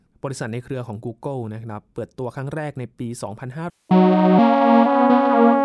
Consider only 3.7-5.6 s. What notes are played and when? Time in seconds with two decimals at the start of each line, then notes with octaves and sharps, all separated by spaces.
3.91 F#3 D#4
4.38 A#3 C#4
4.85 B3 C#4
5.09 B3
5.34 A#3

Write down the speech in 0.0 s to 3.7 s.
บริษัทในเครือของ Google นะครับเปิดตัวครั้งแรกในปี